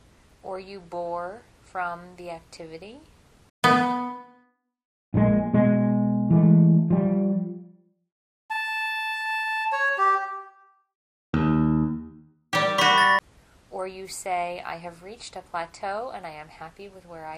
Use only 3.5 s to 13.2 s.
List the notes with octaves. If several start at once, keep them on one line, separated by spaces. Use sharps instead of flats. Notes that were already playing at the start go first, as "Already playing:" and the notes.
B3
A#1 A#2 D#3 G#3
B2 G#3
E3 G#3 A3
F3 G3
A5
C#5
G4
D#2
G3 G4
G3 F#4 B5 C#6 B6
A6 A#6